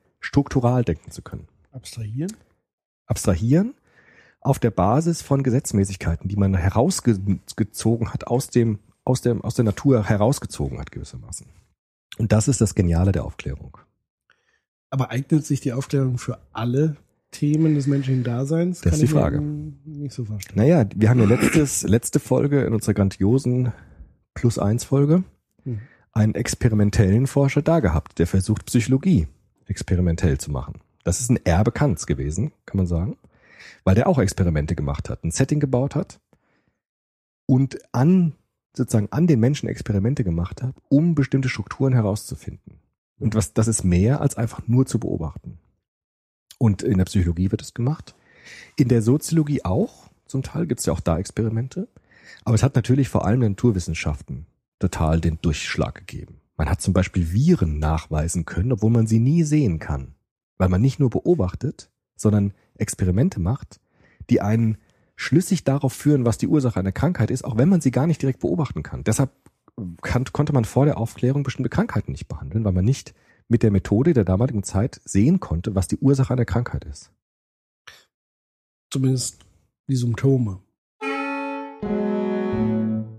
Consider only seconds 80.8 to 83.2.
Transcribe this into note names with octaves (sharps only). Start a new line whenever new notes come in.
C#4 A4
B2 F#3 G#3
A2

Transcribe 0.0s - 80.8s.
struktural denken zu können. Abstrahieren? Abstrahieren auf der Basis von Gesetzmäßigkeiten, die man herausgezogen hat aus dem, aus der, aus der Natur herausgezogen hat gewissermaßen. Und das ist das Geniale der Aufklärung. Aber eignet sich die Aufklärung für alle Themen des menschlichen Daseins? Das ist die Frage. Nicht so vorstellen. Naja, wir haben ja letztes, letzte Folge in unserer grandiosen Plus eins Folge Mhm. einen experimentellen Forscher da gehabt, der versucht, Psychologie experimentell zu machen. Das ist ein Erbe Kants gewesen, kann man sagen, weil der auch Experimente gemacht hat, ein Setting gebaut hat und an, sozusagen an den Menschen Experimente gemacht hat, um bestimmte Strukturen herauszufinden. Und was, das ist mehr als einfach nur zu beobachten. Und in der Psychologie wird es gemacht. In der Soziologie auch. Zum Teil gibt es ja auch da Experimente. Aber es hat natürlich vor allem in den Naturwissenschaften total den Durchschlag gegeben. Man hat zum Beispiel Viren nachweisen können, obwohl man sie nie sehen kann. Weil man nicht nur beobachtet, sondern Experimente macht, die einen schlüssig darauf führen, was die Ursache einer Krankheit ist, auch wenn man sie gar nicht direkt beobachten kann. Deshalb kann, konnte man vor der Aufklärung bestimmte Krankheiten nicht behandeln, weil man nicht mit der Methode der damaligen Zeit sehen konnte, was die Ursache einer Krankheit ist. Zumindest die Symptome.